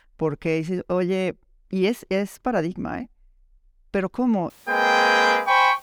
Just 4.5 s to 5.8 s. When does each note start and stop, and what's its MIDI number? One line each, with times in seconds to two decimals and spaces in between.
4.69 5.42 56
4.69 5.42 58
4.69 5.42 60
4.69 5.42 68
4.69 5.42 71
4.69 5.42 79
5.47 5.71 72
5.47 5.71 79
5.47 5.71 80
5.47 5.71 83
5.47 5.71 85